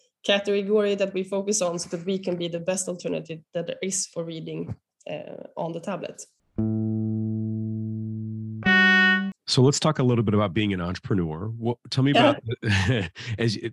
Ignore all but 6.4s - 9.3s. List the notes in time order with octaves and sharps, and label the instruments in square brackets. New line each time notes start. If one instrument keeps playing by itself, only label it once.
[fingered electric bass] A2
[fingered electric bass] G3 [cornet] F#4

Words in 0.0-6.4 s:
category that we focus on, so that we can be the best alternative that there is for reading uh, on the tablet.